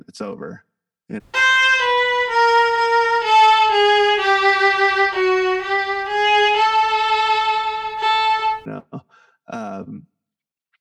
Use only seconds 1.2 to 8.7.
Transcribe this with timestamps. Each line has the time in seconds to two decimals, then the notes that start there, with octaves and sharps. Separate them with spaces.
1.34 C5
1.81 B4
2.29 A#4
2.77 A#4
3.24 A4
3.71 G#4
4.19 G4
5.13 F#4
5.62 G4
6.08 G#4
6.56 A4
7.98 A4